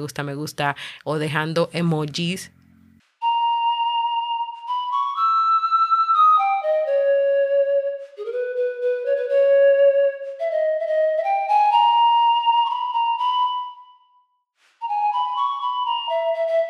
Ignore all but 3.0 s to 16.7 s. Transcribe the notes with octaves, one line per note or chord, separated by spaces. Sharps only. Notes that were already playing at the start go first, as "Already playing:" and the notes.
A#5
B5
C#6
E6
D#6
G5
D#5
C#5
G#4
A#4
B4
B4
B4
C#5
B4
C#5
E5
D#5
E5
D#5
E5
G5
G#5
A#5
C#6
B5
A#5
B5
A#5
G#5
B5
C#6
B5
A#5
E5
E5
E5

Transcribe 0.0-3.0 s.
gusta, me gusta o dejando emojis